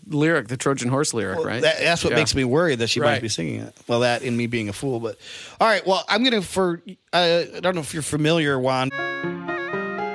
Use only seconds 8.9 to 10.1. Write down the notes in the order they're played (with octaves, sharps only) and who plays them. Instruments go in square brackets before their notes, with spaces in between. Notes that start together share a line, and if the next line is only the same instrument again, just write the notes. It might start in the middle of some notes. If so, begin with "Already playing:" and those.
Already playing: [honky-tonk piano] C#3 [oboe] C#5
[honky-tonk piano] F4
F3
[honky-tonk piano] F4 [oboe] D#5
[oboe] C#5
[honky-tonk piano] G3 [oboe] D#5
[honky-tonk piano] G#4 [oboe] F5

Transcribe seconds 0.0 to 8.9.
lyric, the Trojan horse lyric, right? That, that's what Yeah. makes me worried that she might be singing it. Well, that and me being a fool. But all right, well, I'm gonna for uh, I don't know if you're familiar, Juan,